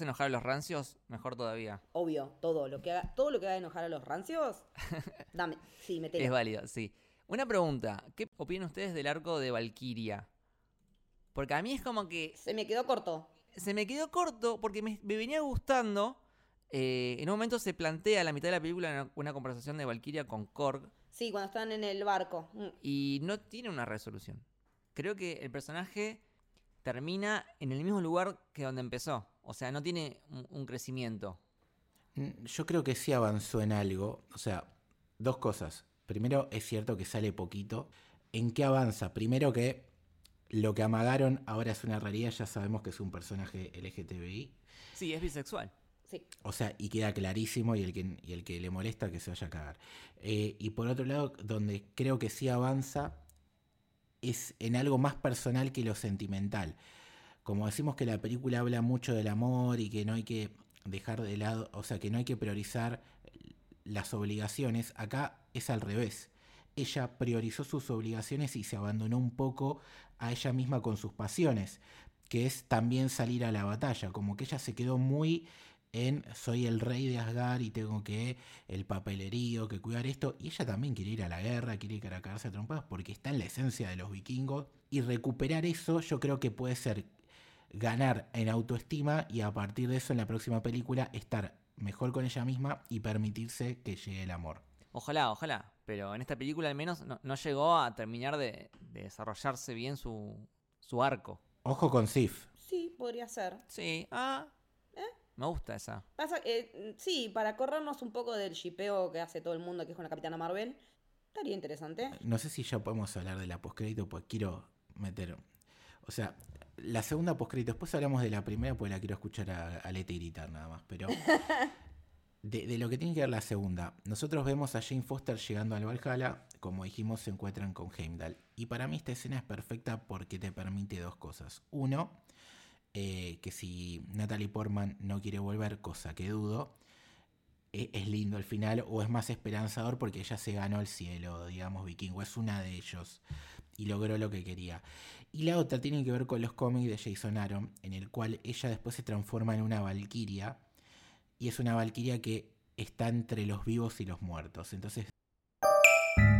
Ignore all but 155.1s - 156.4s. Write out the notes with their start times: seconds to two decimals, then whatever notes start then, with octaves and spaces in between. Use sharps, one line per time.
155.63 D5 D#5 G5
155.84 E5 D7
156.17 D2 G#2 B6